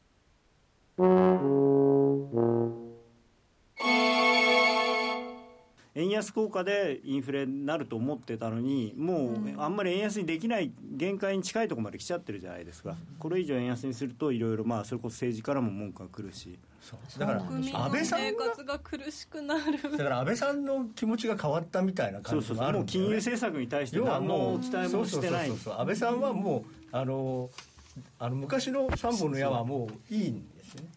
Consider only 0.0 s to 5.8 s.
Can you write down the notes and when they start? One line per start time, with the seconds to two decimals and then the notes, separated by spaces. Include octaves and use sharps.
0.99 F#3
1.40 C#3
2.34 A#2
3.80 A3 B3 A4 F5 C#6 C#7